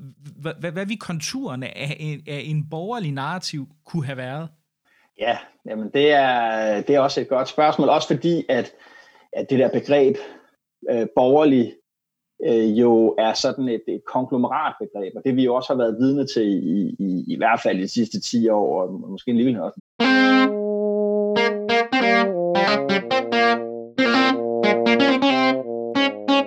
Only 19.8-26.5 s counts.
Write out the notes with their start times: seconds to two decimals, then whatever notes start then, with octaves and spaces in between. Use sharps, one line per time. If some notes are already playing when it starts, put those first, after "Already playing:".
20.00 A#3
20.04 G#3 C4
21.36 A#3
21.69 A#3
21.93 C4
22.02 G3 A#3
22.34 F3
22.55 G3
22.67 C#3 G#3
22.89 G3
23.01 A#2
23.11 C4
23.32 A#3
23.98 A#2 C4
24.06 A#3
24.14 C4
24.31 A#2
24.64 G#3
24.86 A#3
25.00 C#4
25.08 C4
25.22 C#4
25.30 C3 C4
25.63 A#2
25.96 G#2 C#4
26.29 C#4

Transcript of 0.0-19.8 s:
hvad, hvad, hvad vi konturerne af en, af en borgerlig narrativ kunne have været? Ja, jamen det er, det er også et godt spørgsmål, også fordi at, at det der begreb øh, borgerlig øh, jo er sådan et, et konglomeratbegreb, og det vi jo også har været vidne til i, i, i hvert fald i de sidste 10 år, og måske alligevel også